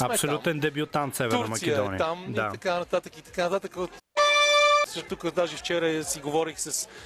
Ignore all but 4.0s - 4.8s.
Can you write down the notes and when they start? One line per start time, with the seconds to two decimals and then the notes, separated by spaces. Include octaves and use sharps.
4.18 D5 D6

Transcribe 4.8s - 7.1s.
Тук даже вчера си говорих с